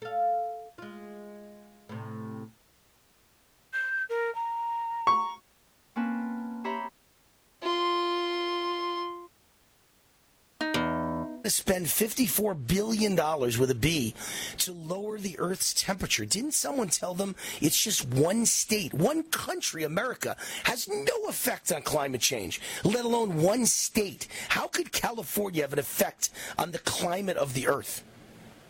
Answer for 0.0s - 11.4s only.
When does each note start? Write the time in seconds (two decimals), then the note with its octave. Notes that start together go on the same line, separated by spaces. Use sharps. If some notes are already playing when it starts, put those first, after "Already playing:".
0.02 A4 F5
0.78 G#3 F4
1.89 A2 C3
3.73 G6
4.09 A#4
4.35 A#5
5.07 C#6
5.96 A#3 C4 C#4 B4 A5
6.64 G4 C5 C#5 E5 A#5 B5
7.62 F4 C6
10.61 D#4
10.74 E2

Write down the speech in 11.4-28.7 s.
to spend $54 billion with a B to lower the Earth's temperature. Didn't someone tell them it's just one state, one country, America, has no effect on climate change, let alone one state? How could California have an effect on the climate of the Earth?